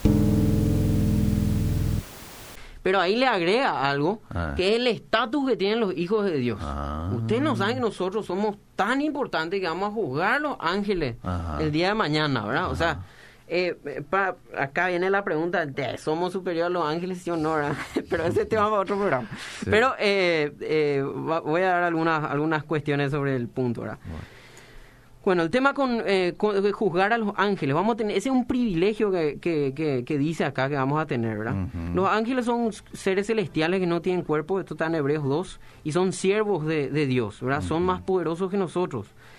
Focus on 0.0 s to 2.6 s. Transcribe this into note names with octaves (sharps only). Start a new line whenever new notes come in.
E1 G#2 D3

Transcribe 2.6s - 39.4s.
Pero ahí le agrega algo, Ah. que es el estatus que tienen los hijos de Dios. Ah. Ustedes no saben que nosotros somos tan importantes que vamos a juzgar a los ángeles Ajá. el día de mañana, ¿verdad? O sea, eh, eh, pa- acá viene la pregunta, ¿de- ¿somos superiores a los ángeles, sí o no? verdad? Pero ese tema para otro programa. Sí. Pero eh, eh, voy a dar algunas, algunas cuestiones sobre el punto, ¿verdad? Bueno. Bueno, el tema con, eh, con- juzgar a los ángeles, vamos a tener, ese es un privilegio que, que, que- que dice acá que vamos a tener, ¿verdad? Los ángeles son seres celestiales que no tienen cuerpo, esto está en Hebreos 2, y son siervos de, de Dios, ¿verdad? Son más poderosos que nosotros.